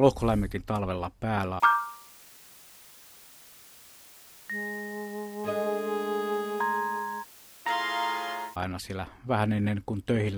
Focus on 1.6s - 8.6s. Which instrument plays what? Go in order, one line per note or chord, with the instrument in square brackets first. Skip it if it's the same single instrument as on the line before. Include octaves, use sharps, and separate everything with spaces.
[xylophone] A#5 D6 F6 G6
[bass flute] G#3 [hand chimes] A#6
[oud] A3 D4 D#5 [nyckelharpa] G#4
[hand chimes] A#5 C6 G#6
[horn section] A2 F4 G#4 [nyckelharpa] F5 C6 [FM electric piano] A#5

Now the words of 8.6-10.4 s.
aina sillä vähän ennen kuin töihin